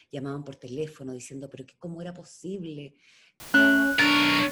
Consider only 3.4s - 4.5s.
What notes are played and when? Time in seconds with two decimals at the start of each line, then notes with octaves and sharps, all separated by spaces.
3.54 A3 C#4 F#6
3.99 B1 D4 A#4 C#6 A6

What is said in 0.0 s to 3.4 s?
llamaban por teléfono diciendo, pero cómo era posible